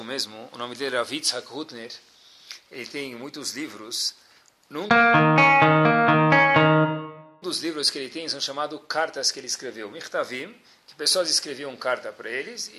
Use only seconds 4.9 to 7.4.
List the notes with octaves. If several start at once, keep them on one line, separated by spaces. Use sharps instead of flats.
A#3
D#3
C#4
D#3
A#3
D#3
C#4
D#3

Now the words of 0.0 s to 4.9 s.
mesmo, o nome dele Rav Yitzhak Hutner, ele tem muitos livros. Num